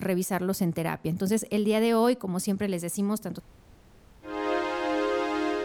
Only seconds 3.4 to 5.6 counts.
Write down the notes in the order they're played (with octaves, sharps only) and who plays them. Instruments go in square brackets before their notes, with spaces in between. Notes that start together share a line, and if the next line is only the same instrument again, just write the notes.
[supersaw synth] D#4 F4 G#4 C5